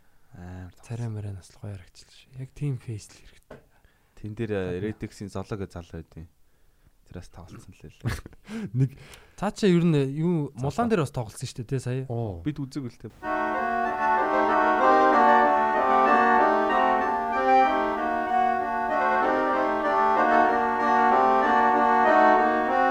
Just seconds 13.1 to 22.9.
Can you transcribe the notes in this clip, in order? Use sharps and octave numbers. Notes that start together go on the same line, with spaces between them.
A3 D#4 F#4
A#3 F#4 C5
A3 D4 F#4 A5
A5
A3 D#4 G4 C5
C5
A3 D#4 F#4 A4
A#4
C4 D#4 G4 C5
A#4
C5
A#3 D4 F#4 A#4
D5
A3 D4 F#4
A3 C4 G4 D#5
F#5
A#3 D4 F#4 A5
A3 D#4 G4
A3 C4 F#4 A#5
A#3 D4 G4 A5
C4 G4 G5
G5
A3 D#4 G4
A#3 D#4 F#4
A#3 F#4 F#5
A#3 D4 F#4
A3 D4 F#4 D#5
C5
C5
C4 D#4 G4 A4
A#4
D5
A3 D#4 G4 C5
A3 D4 G4 D5
A#3 D#4 F#4 C5
A4
A#3 D4 F#4 A#4
A#3 D4 F#4 A#4
A3 C4 G4
A#3 D4 F#4 D5
A#3 D4 F#4
A3 D#4 F#4 D#5
A#3 D#4 F#4
C4 F#4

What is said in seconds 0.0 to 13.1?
амар Царай мөрөө нас гоё харагдчихлаа. Яг team face л хэрэгтэй. Тэн дээр Redix-ийн золог зал байдیں۔ Тэрээс тоглолцсон л лээ. Нэг Цаа чи ер нь юу мулаан дээр бас тоглолцсон шүү дээ тий сая. Бид үзег л те.